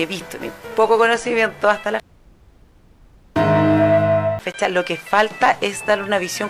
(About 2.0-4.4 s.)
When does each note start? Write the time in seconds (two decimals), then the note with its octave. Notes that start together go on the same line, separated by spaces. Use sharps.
3.36 G#2 D#3 E5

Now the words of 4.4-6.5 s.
fecha, lo que falta es darle una visión